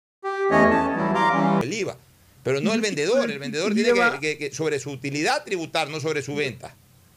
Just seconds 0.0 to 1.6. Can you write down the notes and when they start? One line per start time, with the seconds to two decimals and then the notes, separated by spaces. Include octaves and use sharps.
0.24 G4
0.51 E2 E3 A3 C#4 C#5 D#5
0.71 A5
0.96 E3 F#3 G3 E4
1.15 F5 A#5 C6 D6
1.34 E3 G3 C#4